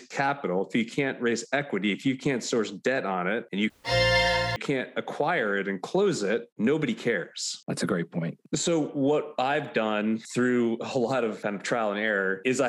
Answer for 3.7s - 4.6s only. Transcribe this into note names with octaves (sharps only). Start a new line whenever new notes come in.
A#1 C5 F5 A#5 A6 C7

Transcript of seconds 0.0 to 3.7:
capital, if you can't raise equity, if you can't source debt on it and you